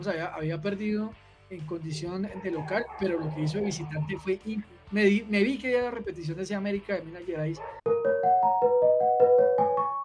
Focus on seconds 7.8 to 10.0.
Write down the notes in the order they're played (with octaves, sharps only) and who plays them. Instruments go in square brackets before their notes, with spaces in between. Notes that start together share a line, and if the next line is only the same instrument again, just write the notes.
[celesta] A#4
C#5
F#5
A#5
B4
D#5
F#5
B4
C#5
G#5
C#6